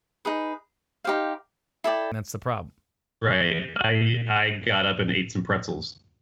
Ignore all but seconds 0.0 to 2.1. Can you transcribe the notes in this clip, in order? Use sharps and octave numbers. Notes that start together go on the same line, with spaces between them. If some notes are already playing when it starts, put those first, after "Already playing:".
D#4 G#4 B4
D#4 G4 C5 F5
E4 A4 D5 G5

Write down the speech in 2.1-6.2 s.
That's the problem. Right. I I got up and ate some pretzels.